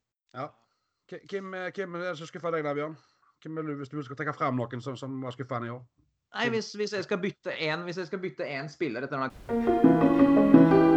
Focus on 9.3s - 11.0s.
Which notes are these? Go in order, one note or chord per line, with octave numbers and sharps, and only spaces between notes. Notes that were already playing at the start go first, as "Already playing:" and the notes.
A#3
F4
E3
C#4
C#4
G#3
E3
G4